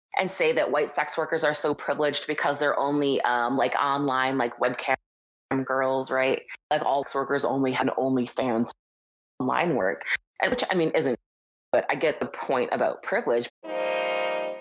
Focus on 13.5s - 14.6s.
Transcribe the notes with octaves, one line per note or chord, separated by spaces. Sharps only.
F3 G3 A#3 D#4 C5